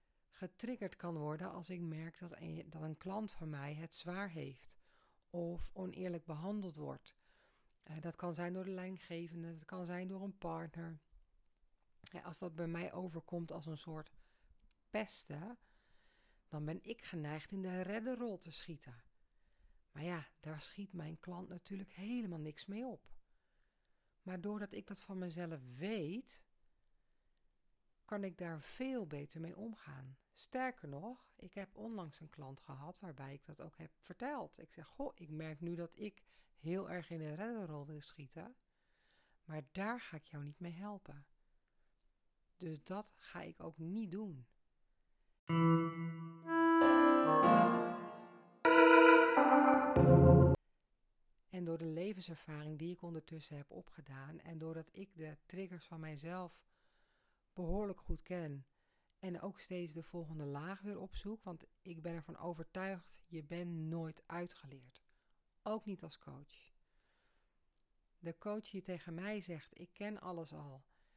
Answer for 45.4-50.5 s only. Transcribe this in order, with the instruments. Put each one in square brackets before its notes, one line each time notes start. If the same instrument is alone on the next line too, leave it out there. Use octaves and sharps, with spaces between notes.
[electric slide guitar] E3
[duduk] E4
[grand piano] C4 D4
[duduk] D#3
[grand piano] F3 A#3 [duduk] G#3
[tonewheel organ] E4 A#4 B4
C4 D4
E2 C#3 F3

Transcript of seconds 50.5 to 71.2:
En door de levenservaring die ik ondertussen heb opgedaan en doordat ik de triggers van mijzelf behoorlijk goed ken en ook steeds de volgende laag weer opzoek, want ik ben ervan overtuigd, je bent nooit uitgeleerd. Ook niet als coach. De coach die tegen mij zegt, ik ken alles al,